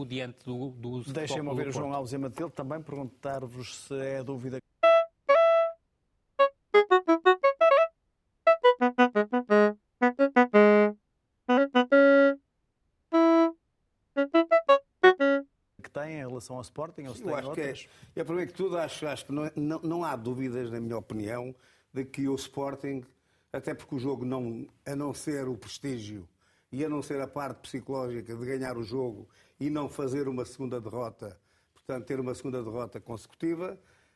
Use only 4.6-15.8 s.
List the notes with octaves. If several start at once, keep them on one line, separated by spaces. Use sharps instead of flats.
E5
C#5
E5
C#5
G#4
F#4
E4
F#4
C#5
E5
C#5
E5
E5
B4
B3
B3
G#3
B3
G#3
B3
C#4
B3
G#3
B3
C#4
B3
C#4
E4
C#4
E4
E5
C#5
F#4
C#4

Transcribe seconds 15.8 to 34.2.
que têm em relação ao Sporting ou se eu acho outras. Que é, é, primeiro que tudo, acho, acho que não, não, não, há dúvidas, na minha opinião, de que o Sporting, até porque o jogo, não, a não ser o prestígio e a não ser a parte psicológica de ganhar o jogo e não fazer uma segunda derrota, portanto, ter uma segunda derrota consecutiva,